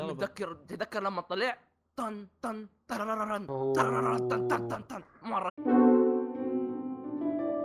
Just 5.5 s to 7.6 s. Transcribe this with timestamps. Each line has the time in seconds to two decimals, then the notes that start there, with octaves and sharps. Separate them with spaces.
5.58 D4
5.65 B3 C4 F#4 A4 C5
6.35 C4
6.69 C4
7.04 D4
7.21 E4
7.39 D5